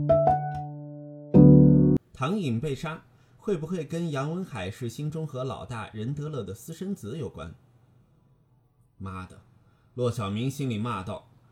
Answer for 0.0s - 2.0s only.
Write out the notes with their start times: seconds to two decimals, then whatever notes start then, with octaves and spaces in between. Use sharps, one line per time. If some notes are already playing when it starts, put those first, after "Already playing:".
Already playing: D3
0.09 E5
0.27 F#5
1.34 D2 D3 F#3 B3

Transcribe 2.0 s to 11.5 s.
唐颖被杀会不会跟杨文海是新中和老大任德乐的私生子有关？妈的！骆小明心里骂道